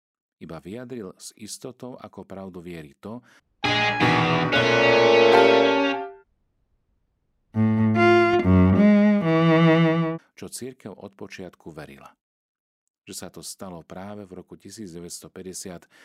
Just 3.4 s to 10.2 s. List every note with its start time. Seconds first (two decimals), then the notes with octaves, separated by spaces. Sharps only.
3.65 A#1 G#3 G#4 G#5
4.00 A#1 E2 B2 D#3
4.53 B1 A#2 A3 C#4 F#6
5.32 G4 F5 A5
7.55 A2
7.96 F4
8.44 F#2
8.77 G#3
9.25 E3